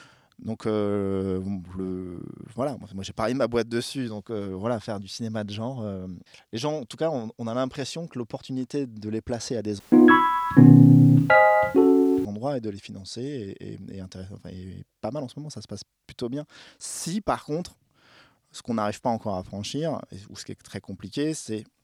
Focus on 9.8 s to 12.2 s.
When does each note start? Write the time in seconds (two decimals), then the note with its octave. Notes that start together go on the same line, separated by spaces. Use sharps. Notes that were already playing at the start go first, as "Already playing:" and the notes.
9.92 B3 D#4 F4
10.08 B5 C#6 E6 G#6
10.57 B2 D#3 B3 C#4
11.30 C5 D#5 G#5 F6 B6
11.75 C#4 F#4 A4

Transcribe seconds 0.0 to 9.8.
donc euh, voilà, moi j'ai parlé de ma boîte dessus. Donc voilà, faire du cinéma de genre. les gens, en tout cas, on, a l'impression que l'opportunité de les placer à des